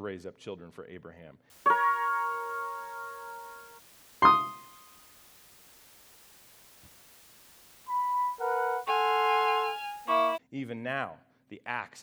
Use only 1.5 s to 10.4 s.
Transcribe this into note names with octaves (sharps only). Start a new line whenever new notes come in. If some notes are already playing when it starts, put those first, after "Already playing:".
A#4 C#5
C6 D#6
B5
A#4 B4 F#5
A4 F#5 G#5 C6 F6
A#3 E4 C#6 D6